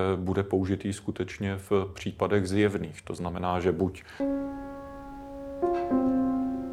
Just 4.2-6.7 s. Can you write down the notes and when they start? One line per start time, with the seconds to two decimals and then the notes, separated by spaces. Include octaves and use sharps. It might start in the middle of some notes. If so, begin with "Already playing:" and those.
Already playing: C#4
5.62 F4
5.91 C4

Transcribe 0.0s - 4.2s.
bude použitý skutečně v případech zjevných. To znamená, že buď